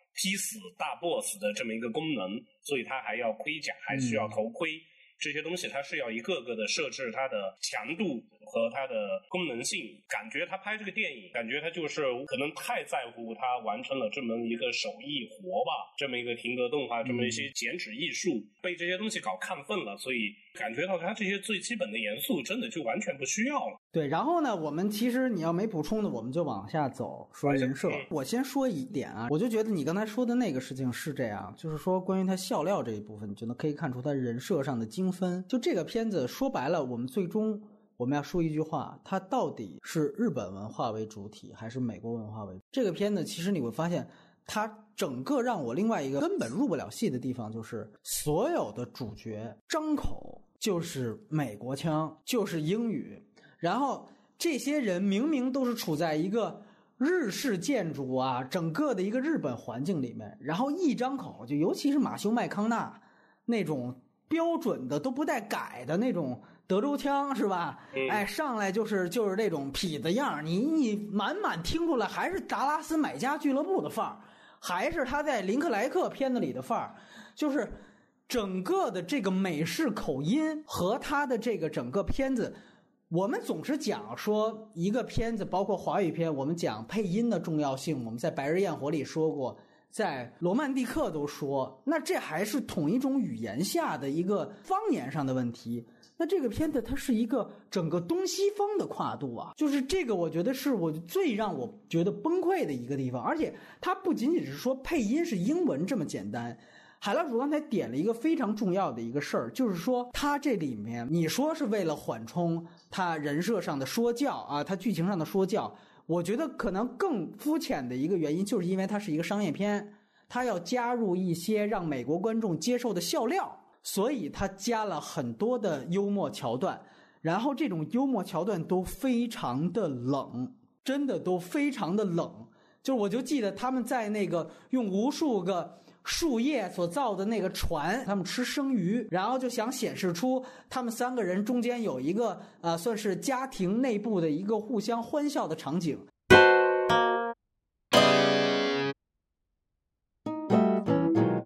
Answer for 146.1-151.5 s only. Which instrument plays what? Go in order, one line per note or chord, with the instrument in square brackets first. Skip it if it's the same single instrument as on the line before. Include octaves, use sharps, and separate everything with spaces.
[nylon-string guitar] F#4 D#5 A5 [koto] B4 C5
[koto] A#3
[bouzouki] G3 D#5 [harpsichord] B3 E4 C6 [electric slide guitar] C#4 G#4
[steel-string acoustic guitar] D#4
G3 A3 F#4 B4 D#5 E5
E2 E3 C#4
B2 D#3 E3 F#3 G#3 F4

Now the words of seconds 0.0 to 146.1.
劈死大 boss 的这么一个功能，所以他还要盔甲，还需要头盔这些东西，它是要一个个的设置它的强度和它的功能性。感觉他拍这个电影，感觉他就是可能太在乎他完成了这么一个手艺活吧，这么一个停格动画，这么一些剪纸艺术，被这些东西搞亢奋了，所以感觉到他这些最基本的元素真的就完全不需要了。对，然后呢，我们其实你要没补充的，我们就往下走说人设。我先说一点啊，我就觉得你刚才说的那个事情是这样，就是说关于他笑料这一部分，你就能可以看出他人设上的精分。就这个片子说白了，我们最终我们要说一句话，它到底是日本文化为主体还是美国文化为？这个片子其实你会发现，它整个让我另外一个根本入不了戏的地方，就是所有的主角张口就是美国腔，就是英语。然后这些人明明都是处在一个日式建筑啊，整个的一个日本环境里面，然后一张口就，尤其是马修麦康纳那种标准的都不带改的那种德州腔，是吧？哎，上来就是就是那种痞子样你你满满听出来还是达拉斯买家俱乐部的范儿，还是他在林克莱克片子里的范儿，就是整个的这个美式口音和他的这个整个片子。我们总是讲说一个片子，包括华语片，我们讲配音的重要性。我们在《白日焰火》里说过，在《罗曼蒂克》都说，那这还是同一种语言下的一个方言上的问题。那这个片子它是一个整个东西方的跨度啊，就是这个，我觉得是我最让我觉得崩溃的一个地方。而且它不仅仅是说配音是英文这么简单。海老鼠刚才点了一个非常重要的一个事儿，就是说他这里面你说是为了缓冲他人设上的说教啊，他剧情上的说教，我觉得可能更肤浅的一个原因，就是因为它是一个商业片，它要加入一些让美国观众接受的笑料，所以他加了很多的幽默桥段，然后这种幽默桥段都非常的冷，真的都非常的冷，就是我就记得他们在那个用无数个。树叶所造的那个船，他们吃生鱼，然后就想显示出他们三个人中间有一个呃，算是家庭内部的一个互相欢笑的场景。